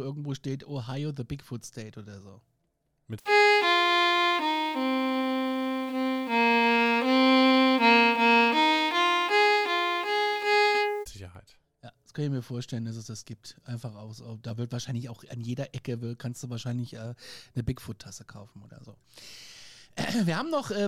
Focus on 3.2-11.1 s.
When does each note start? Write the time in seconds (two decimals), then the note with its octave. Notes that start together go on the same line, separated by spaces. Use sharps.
3.28 G#4
3.65 F4
4.41 D#4
4.79 C4
5.92 C4
6.30 A#3
7.05 C4
7.80 A#3
8.18 A#3
8.55 D#4
8.93 F4
9.31 G#4
9.68 F4
10.06 G#4
10.44 G#4